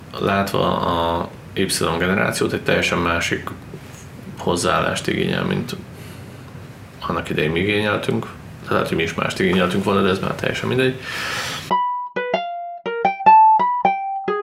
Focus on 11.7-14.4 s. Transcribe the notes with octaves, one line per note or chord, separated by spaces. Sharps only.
B5
B4
F5
A#4
G5
A5
B5
G5
G#4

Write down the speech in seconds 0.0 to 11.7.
látva a Y generációt egy teljesen másik hozzáállást igényel, mint annak idején mi igényeltünk. Tehát, hogy mi is mást igényeltünk volna, de ez már teljesen mindegy.